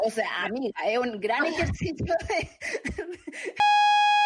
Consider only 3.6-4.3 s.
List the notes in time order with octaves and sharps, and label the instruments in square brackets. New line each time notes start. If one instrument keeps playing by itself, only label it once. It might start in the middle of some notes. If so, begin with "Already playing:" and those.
Already playing: [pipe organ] G#5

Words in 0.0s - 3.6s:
O sea, amiga, es un gran ejercicio